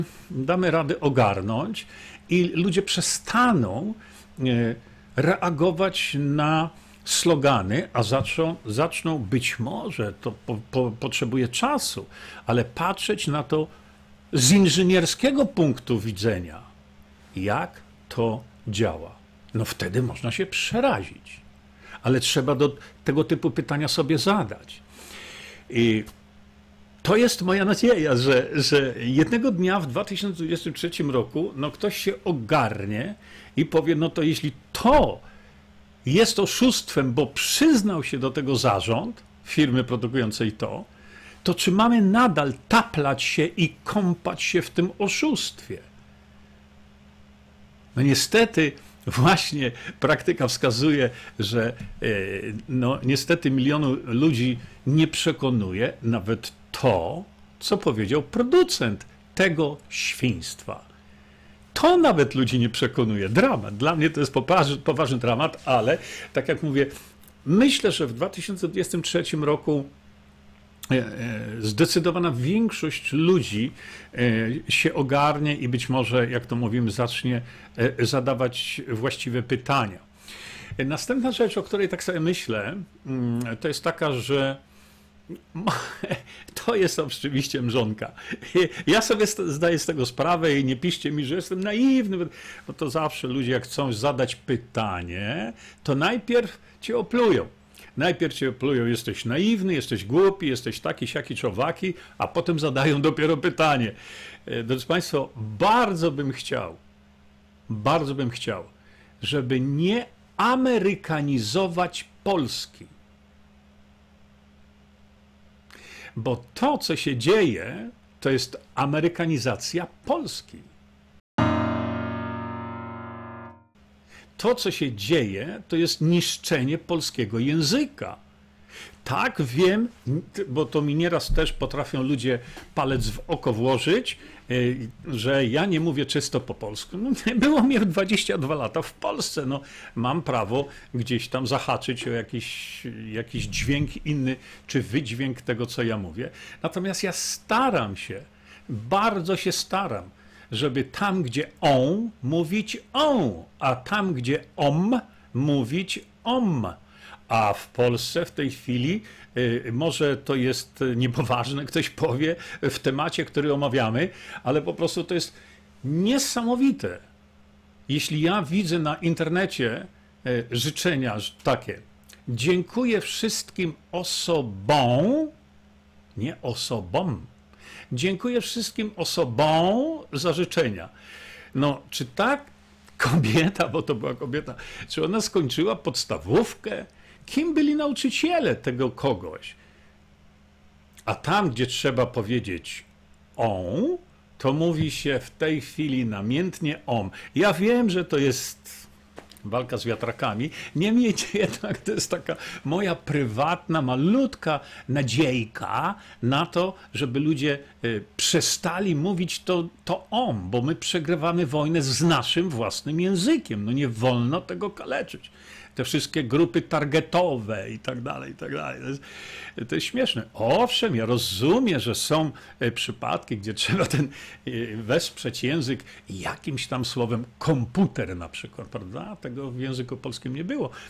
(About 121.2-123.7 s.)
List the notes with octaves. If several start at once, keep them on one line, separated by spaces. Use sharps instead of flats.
F#2 A#2 D#4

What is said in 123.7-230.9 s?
To, co się dzieje, to jest niszczenie polskiego języka. Tak, wiem, bo to mi nieraz też potrafią ludzie palec w oko włożyć, y, że ja nie mówię czysto po polsku. No, było mnie 22 lata w Polsce. No, mam prawo gdzieś tam zahaczyć o jakiś, jakiś dźwięk inny, czy wydźwięk tego, co ja mówię. Natomiast ja staram się, bardzo się staram, żeby tam, gdzie on, mówić on, a tam, gdzie om, mówić om. A w Polsce w tej chwili, y, może to jest niepoważne, ktoś powie w temacie, który omawiamy, ale po prostu to jest niesamowite. Jeśli ja widzę na internecie y, życzenia takie, dziękuję wszystkim osobom, nie osobom, dziękuję wszystkim osobom za życzenia. No, czy tak kobieta, bo to była kobieta, czy ona skończyła podstawówkę, kim byli nauczyciele tego kogoś. A tam, gdzie trzeba powiedzieć on, to mówi się w tej chwili namiętnie om. Ja wiem, że to jest walka z wiatrakami. Niemniej jednak to jest taka moja prywatna, malutka nadziejka na to, żeby ludzie y, przestali mówić to, to om, bo my przegrywamy wojnę z naszym własnym językiem. No nie wolno tego kaleczyć te wszystkie grupy targetowe i tak dalej, i tak dalej. To jest, to jest śmieszne. Owszem, ja rozumiem, że są e, przypadki, gdzie trzeba ten e, wesprzeć język jakimś tam słowem komputer na przykład, prawda? Tego w języku polskim nie było.